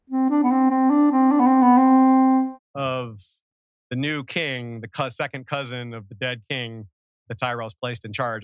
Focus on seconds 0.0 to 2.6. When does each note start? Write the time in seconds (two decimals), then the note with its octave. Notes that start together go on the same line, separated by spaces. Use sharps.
0.10 C4
0.30 D4
0.43 B3
0.51 C4
0.70 C4
0.90 D4
1.11 C4
1.31 D4
1.39 B3
1.46 C4
1.62 B3
1.77 C4